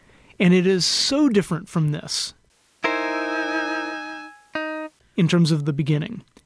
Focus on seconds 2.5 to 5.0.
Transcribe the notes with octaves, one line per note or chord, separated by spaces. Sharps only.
D#4 E4 A#4 C5 G#5 E6
D#4